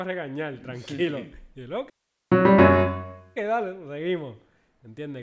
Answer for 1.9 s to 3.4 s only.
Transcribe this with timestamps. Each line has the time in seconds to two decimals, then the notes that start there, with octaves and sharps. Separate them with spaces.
2.32 F#3
2.45 G3
2.58 F#2 F#3